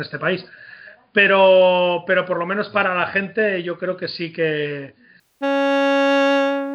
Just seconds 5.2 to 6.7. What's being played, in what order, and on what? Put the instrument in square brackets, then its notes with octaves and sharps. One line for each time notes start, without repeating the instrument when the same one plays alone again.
[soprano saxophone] C#4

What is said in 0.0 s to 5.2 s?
en este país. Pero, pero por lo menos para la gente yo creo que sí que